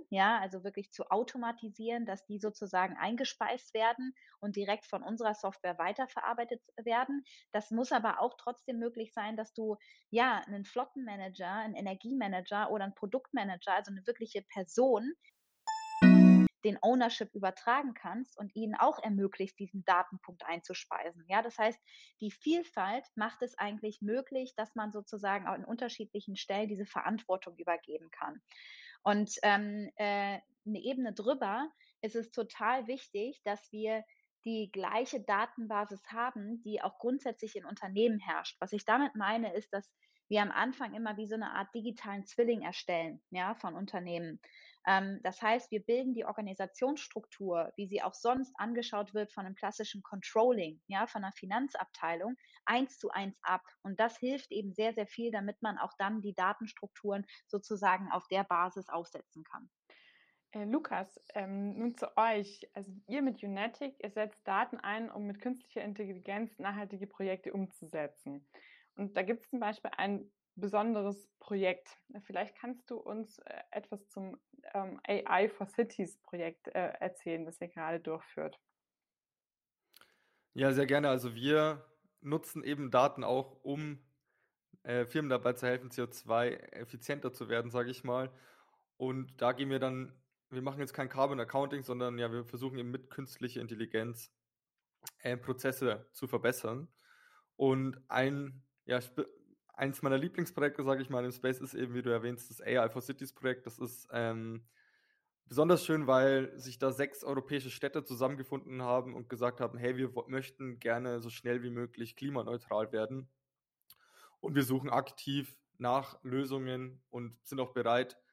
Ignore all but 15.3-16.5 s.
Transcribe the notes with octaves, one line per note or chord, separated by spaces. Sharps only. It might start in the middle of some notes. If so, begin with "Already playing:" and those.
A5
F#3 B3 D#4 E5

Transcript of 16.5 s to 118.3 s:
den Ownership übertragen kannst und ihnen auch ermöglicht, diesen Datenpunkt einzuspeisen. Ja, das heißt, die Vielfalt macht es eigentlich möglich, dass man sozusagen auch in unterschiedlichen Stellen diese Verantwortung übergeben kann. Und ähm, äh, eine Ebene drüber ist es total wichtig, dass wir die gleiche Datenbasis haben, die auch grundsätzlich in Unternehmen herrscht. Was ich damit meine, ist, dass wir am Anfang immer wie so eine Art digitalen Zwilling erstellen, ja, von Unternehmen. Ähm, das heißt, wir bilden die Organisationsstruktur, wie sie auch sonst angeschaut wird von einem klassischen Controlling, ja, von einer Finanzabteilung, eins zu eins ab. Und das hilft eben sehr, sehr viel, damit man auch dann die Datenstrukturen sozusagen auf der Basis aufsetzen kann. Äh, Lukas, ähm, nun zu euch. Also ihr mit Unetic, ihr setzt Daten ein, um mit künstlicher Intelligenz nachhaltige Projekte umzusetzen. Und da gibt es zum Beispiel ein besonderes Projekt. Vielleicht kannst du uns äh, etwas zum ähm, AI for Cities Projekt äh, erzählen, das ihr gerade durchführt. Ja, sehr gerne. Also wir nutzen eben Daten auch, um äh, Firmen dabei zu helfen, CO2 effizienter zu werden, sage ich mal. Und da gehen wir dann, wir machen jetzt kein Carbon Accounting, sondern ja, wir versuchen eben mit künstlicher Intelligenz äh, Prozesse zu verbessern. Und ein ja, eins meiner Lieblingsprojekte, sage ich mal, im Space ist eben, wie du erwähnst, das AI for Cities Projekt. Das ist ähm, besonders schön, weil sich da sechs europäische Städte zusammengefunden haben und gesagt haben, hey, wir möchten gerne so schnell wie möglich klimaneutral werden. Und wir suchen aktiv nach Lösungen und sind auch bereit,